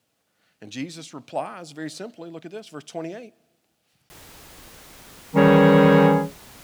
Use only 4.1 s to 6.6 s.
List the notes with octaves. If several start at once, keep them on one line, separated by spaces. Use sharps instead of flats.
D#3 E3 G3 C#4 G#4 C#5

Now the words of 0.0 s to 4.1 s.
And Jesus replies very simply look at this, verse 28.